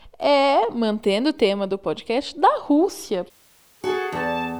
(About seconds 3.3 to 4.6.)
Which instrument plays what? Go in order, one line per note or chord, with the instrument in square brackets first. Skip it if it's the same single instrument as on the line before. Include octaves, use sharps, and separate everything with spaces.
[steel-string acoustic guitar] F#4 A4 [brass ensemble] G#4
[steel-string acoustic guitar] E2 [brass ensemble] A5